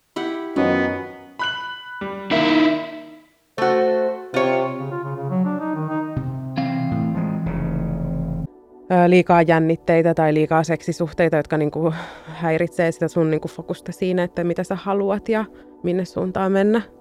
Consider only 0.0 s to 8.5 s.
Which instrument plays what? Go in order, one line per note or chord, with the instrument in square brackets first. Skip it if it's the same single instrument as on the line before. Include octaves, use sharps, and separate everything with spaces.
[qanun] E4 G4 F#5
[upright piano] F#2 [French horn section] D#3 F3 D#5 [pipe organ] B3 [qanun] F#4
[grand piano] B5 F#6 F#7
G3
[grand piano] D#3 A#3 [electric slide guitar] D#4 E4 E5
[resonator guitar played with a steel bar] A3 F#4 [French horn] C5
[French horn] C3 [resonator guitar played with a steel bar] F4 C#5
[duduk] C#3
F4
C#3
C#3
F#3
D4
D#4
D#3
D#4
[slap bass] C3
[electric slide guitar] E3 C4 F5
[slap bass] A2
F3 G#3
F1 C#3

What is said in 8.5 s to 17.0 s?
liikaa jännitteitä tai liikaa seksisuhteita, jotka niin kuin häiritsee sitä sun niin kuin fokusta siinä, että mitä sä haluat ja minne suuntaan mennä.